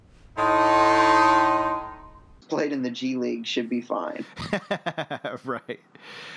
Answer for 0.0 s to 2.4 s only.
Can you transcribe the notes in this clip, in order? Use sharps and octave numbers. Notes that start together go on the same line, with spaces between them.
A2 D#4 C6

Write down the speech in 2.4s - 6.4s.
played in the G League should be fine. right.